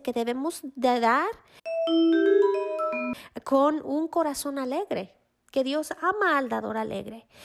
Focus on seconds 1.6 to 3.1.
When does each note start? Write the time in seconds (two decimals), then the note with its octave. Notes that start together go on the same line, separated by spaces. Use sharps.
1.66 E5
1.87 E4
2.13 G4
2.26 G#4
2.42 B5
2.54 D#5
2.79 E6
2.93 B3